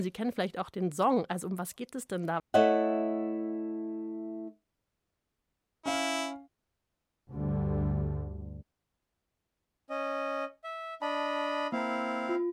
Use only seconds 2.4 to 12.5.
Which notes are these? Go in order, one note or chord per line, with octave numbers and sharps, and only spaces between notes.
A3 E4 C#5 D#5 F#5
C#4 E4 F5
D2 G2 D3 G3
C#4 D#5
E5
D4 D#5 A5 B5
A#3 C4 E4 F5 A#5
F4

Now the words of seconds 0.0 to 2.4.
Sie kennen vielleicht auch den Song. Also um was geht es denn da?